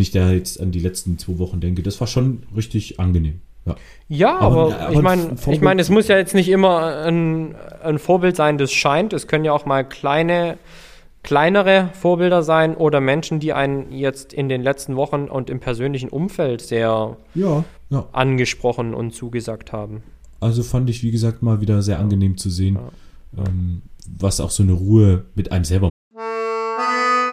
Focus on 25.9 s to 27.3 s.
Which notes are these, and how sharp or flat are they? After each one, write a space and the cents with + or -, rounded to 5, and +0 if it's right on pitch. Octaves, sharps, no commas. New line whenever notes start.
A3 +35
B3 +15